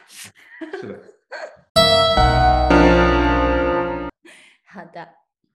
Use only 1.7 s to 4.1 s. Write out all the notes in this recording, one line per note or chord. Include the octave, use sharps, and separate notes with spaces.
A#3 E5
B1 D#3 F#5
F3 C#4 D4 A#4